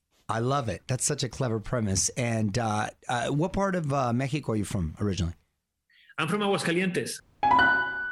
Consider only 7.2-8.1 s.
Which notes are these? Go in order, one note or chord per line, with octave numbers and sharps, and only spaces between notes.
G#5
B5
F#6